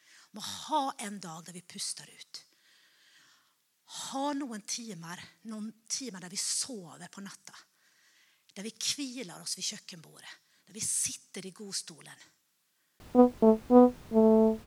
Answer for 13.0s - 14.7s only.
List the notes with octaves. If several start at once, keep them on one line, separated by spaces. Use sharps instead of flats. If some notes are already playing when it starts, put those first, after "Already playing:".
B3
A3
B3
A3